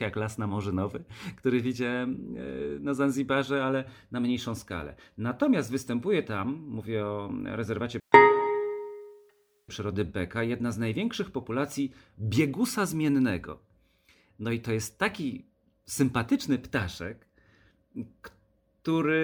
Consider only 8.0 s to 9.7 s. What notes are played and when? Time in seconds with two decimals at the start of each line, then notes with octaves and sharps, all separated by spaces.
8.14 G#4 A#5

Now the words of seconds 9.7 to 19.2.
przyrody Beka, jedna z największych populacji biegusa zmiennego. No i to jest taki sympatyczny ptaszek, który